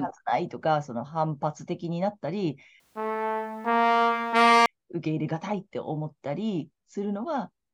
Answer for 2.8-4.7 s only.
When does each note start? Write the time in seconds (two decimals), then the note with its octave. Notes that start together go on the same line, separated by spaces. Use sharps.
2.97 A3
3.66 A#3
4.34 A#3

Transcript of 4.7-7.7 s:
受け入れがたいって思ったりするのは、